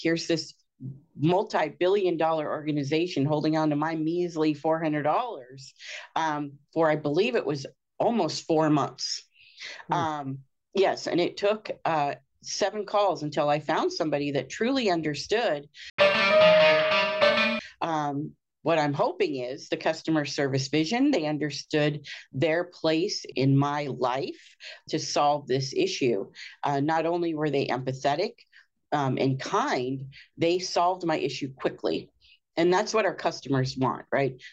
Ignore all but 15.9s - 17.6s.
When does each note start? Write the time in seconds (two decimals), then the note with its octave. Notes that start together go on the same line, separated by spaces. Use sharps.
16.00 G3 D5
16.15 A3
16.21 G3
16.30 D#5
16.41 F3
16.60 D#3
16.92 G3
17.22 A3 D5
17.37 A3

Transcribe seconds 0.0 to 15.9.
Here's this multi-billion dollar organization holding on to my measly $400 um, for i believe it was almost four months. Mm. um, yes and it took uh, seven calls until i found somebody that truly understood